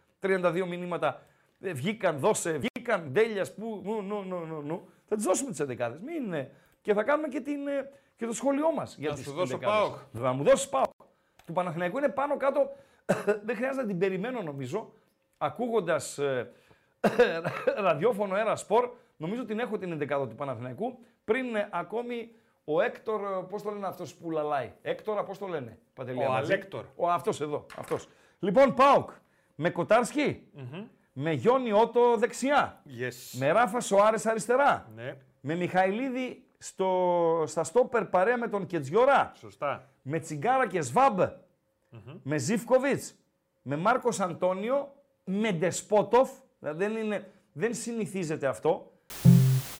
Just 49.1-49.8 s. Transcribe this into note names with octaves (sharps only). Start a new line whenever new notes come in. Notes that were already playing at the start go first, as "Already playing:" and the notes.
C3 F3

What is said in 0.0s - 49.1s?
32 μηνύματα ε, βγήκαν, δώσε, βγήκαν, τέλεια, που, νου, νου, νου, νου, νου. Θα τις δώσουμε τις εντεκάδες. Μην ε, Και θα κάνουμε και, την, ε, και το σχόλιο μας. Να σου δώσω ΠΑΟΚ. Θα μου δώσεις ΠΑΟΚ. Του Παναθηναϊκού είναι πάνω κάτω. δεν χρειάζεται να την περιμένω νομίζω. Ακούγοντας ραδιόφωνο Ένα Σπορ, νομίζω την έχω την 11 του Παναθηναϊκού. Πριν ε, ακόμη ο Έκτορ, πώς το λένε αυτός που λαλάει; Έκτορα, πώς το λένε. Παντελή, Ο μαζί. Αλέκτορ. Ο αυτός εδώ. Αυτός. Λοιπόν, ΠΑΟΚ. Με κοταρσκι Με Γιόνι Ότο δεξιά. Yes. Με Ράφα Σοάρες αριστερά. Ναι, Με Μιχαηλίδη στο, στα στόπερ παρέα με τον Κετζιόρα. σωστά. Με Τσιγκάρα και σβαμπ Με Ζιφκοβιτς. Με Μάρκος Αντώνιο. Με Ντεσπότοφ. Δηλαδή δεν, είναι, δεν συνηθίζεται αυτό.